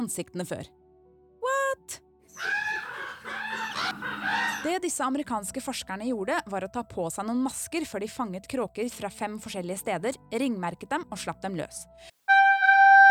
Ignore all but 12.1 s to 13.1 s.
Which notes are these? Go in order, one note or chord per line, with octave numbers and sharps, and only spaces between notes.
G5
G5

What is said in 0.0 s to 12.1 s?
ansiktene før. What? Det disse amerikanske forskerne gjorde, var å ta på seg noen masker før de fanget kråker fra fem forskjellige steder, ringmerket dem og slapp dem løs.